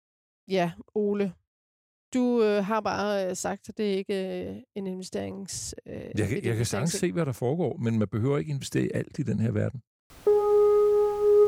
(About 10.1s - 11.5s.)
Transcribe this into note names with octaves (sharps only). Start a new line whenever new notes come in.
G#4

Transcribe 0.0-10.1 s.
ja, Ole, du øh, har bare øh, sagt, at det er ikke øh, en investerings... Øh, jeg, kan, jeg kan sagtens se, hvad der foregår, men man behøver ikke investere i alt i den her verden.